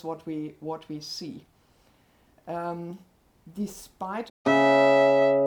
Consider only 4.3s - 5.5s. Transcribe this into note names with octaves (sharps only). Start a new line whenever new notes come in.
C#3 E5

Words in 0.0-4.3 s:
what, we, what we see. Um, despite